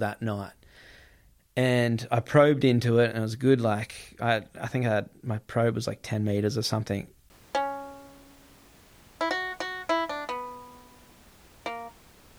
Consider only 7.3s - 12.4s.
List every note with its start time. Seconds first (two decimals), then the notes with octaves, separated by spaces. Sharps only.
7.55 C#4
9.21 E4
9.31 F#4
9.60 F#4
9.89 E4
10.09 D4
10.29 B3
11.66 A#3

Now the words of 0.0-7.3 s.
that night and I probed into it, and it was good. Like I, I think I had, my probe was like ten meters or something.